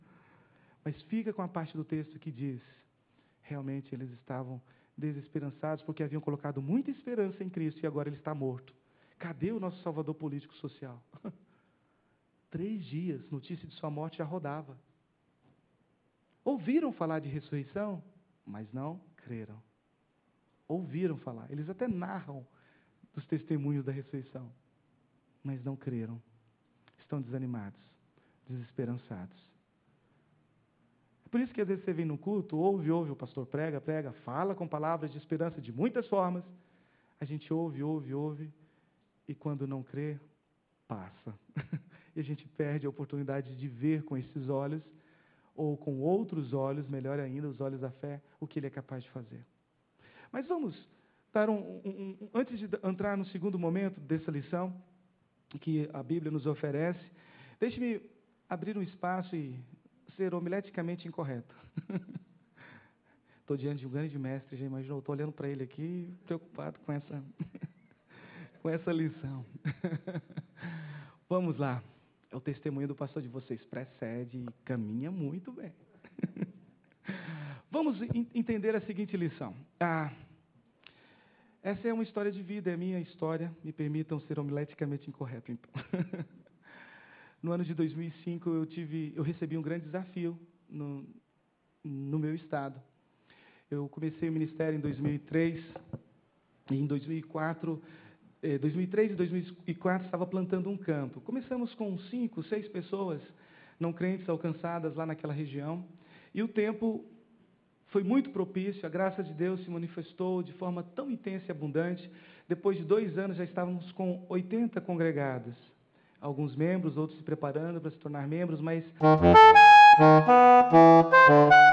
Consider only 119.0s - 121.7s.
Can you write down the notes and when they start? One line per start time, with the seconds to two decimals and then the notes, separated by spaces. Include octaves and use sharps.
119.02 D#3
119.20 F2
119.34 A4
119.55 G#5
119.99 D#3
120.28 B3
120.72 E3
121.12 C5
121.28 D3
121.51 F#5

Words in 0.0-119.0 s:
Mas fica com a parte do texto que diz: realmente eles estavam desesperançados porque haviam colocado muita esperança em Cristo e agora ele está morto. Cadê o nosso salvador político social? Três dias, notícia de sua morte já rodava. Ouviram falar de ressurreição, mas não creram ouviram falar, eles até narram dos testemunhos da ressurreição, mas não creram. Estão desanimados, desesperançados. É por isso que às vezes você vem no culto, ouve, ouve, o pastor prega, prega, fala com palavras de esperança de muitas formas. A gente ouve, ouve, ouve, e quando não crê, passa. e a gente perde a oportunidade de ver com esses olhos, ou com outros olhos, melhor ainda, os olhos da fé, o que ele é capaz de fazer. Mas vamos dar um, um, um, antes de entrar no segundo momento dessa lição que a Bíblia nos oferece, deixe-me abrir um espaço e ser homileticamente incorreto. Estou diante de um grande mestre, já imaginou? Estou olhando para ele aqui, preocupado com essa, com essa lição. Vamos lá. É o testemunho do pastor de vocês. Precede e caminha muito bem. Vamos entender a seguinte lição. Ah, Essa é uma história de vida, é a minha história. Me permitam ser homileticamente incorreto, então. no ano de 2005, eu, tive, eu recebi um grande desafio no, no meu estado. Eu comecei o ministério em 2003, e em 2004, eh, 2003 e 2004 estava plantando um campo. Começamos com cinco, seis pessoas não crentes alcançadas lá naquela região, e o tempo foi muito propício, a graça de Deus se manifestou de forma tão intensa e abundante. Depois de dois anos já estávamos com 80 congregados. Alguns membros, outros se preparando para se tornar membros, mas